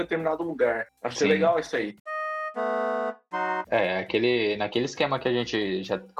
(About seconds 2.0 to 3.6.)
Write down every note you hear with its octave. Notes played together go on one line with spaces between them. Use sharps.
D#5
A3 B3
F#3 D#4 F#4 C6